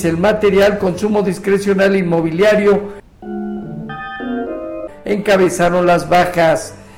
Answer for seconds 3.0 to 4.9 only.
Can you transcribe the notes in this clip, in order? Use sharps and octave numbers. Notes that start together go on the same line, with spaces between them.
G#3 F4 F#5
D3 E3 A3
G5 D#6 G6 A6
B3 C#4 F#4 A#4 F5
E4 C5 D#5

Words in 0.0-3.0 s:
el material, consumo discrecional inmobiliario